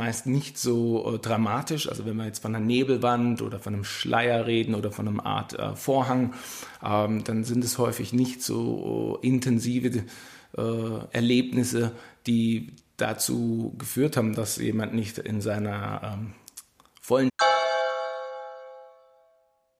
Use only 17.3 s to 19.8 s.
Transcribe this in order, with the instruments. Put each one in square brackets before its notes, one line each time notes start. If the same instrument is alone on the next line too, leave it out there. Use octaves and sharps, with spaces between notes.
[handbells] C5 E5 G#5 C#6 E6 G6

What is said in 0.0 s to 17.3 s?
meist nicht so äh, dramatisch. Also wenn wir jetzt von einer Nebelwand oder von einem Schleier reden oder von einer Art äh, Vorhang, ähm, dann sind es häufig nicht so äh, intensive äh, Erlebnisse, die dazu geführt haben, dass jemand nicht in seiner ähm, vollen